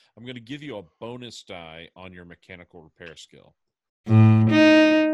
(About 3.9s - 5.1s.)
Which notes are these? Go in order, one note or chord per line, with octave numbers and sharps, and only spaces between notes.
A2
D#4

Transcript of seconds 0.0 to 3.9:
I'm going to give you a bonus die on your mechanical repair skill.